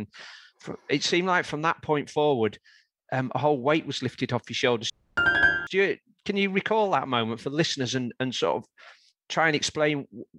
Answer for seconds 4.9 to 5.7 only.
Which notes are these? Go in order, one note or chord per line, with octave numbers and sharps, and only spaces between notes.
F6
G6
G#6
G6